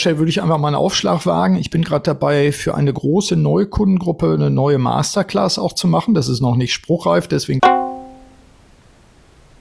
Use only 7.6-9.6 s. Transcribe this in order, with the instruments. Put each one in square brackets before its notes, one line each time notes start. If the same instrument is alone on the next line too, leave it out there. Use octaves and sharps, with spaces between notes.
[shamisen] C4 F#4